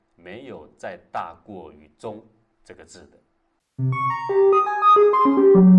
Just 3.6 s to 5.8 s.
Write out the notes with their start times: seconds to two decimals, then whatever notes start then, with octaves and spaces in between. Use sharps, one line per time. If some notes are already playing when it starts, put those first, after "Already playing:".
3.78 C3
3.92 C#6
4.10 A#5
4.29 G4
4.53 D#6
4.66 G#5
4.82 D#6
4.96 G#4
5.13 C6
5.25 C#4
5.37 G4
5.55 F#3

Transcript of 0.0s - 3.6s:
没有再大过于中。这个字的，